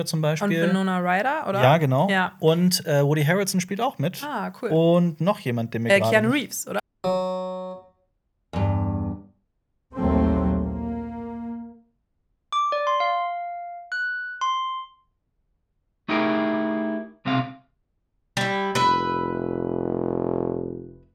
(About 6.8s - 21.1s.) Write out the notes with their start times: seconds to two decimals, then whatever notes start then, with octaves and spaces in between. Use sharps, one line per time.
7.04 F#3
8.53 E2 G2
9.95 A#1 D#2 F#3 A3 A#3 C4
10.60 A#3
12.52 D6
12.72 D5
12.87 C6
13.00 F5
13.92 F#6
14.41 C6
16.08 A3 D#4 E4 G4 G#4 A#4
17.25 B1 C3 G#3 C4 F5
18.37 G3 E4
18.75 F1 B4 E5